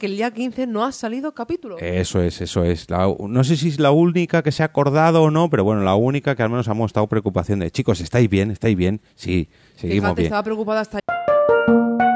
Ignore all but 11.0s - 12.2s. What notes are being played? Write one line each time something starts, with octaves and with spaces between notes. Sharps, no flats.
F5
D5
A#4
A#3
F#5